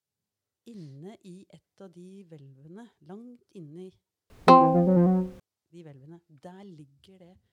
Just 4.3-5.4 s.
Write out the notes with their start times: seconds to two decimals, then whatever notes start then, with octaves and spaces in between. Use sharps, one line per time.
4.47 F3 C4
4.61 E3
4.74 F3
4.87 F#3
4.96 F3
5.06 F#3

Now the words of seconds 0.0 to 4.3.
inne i et av de hvelvene, langt inne i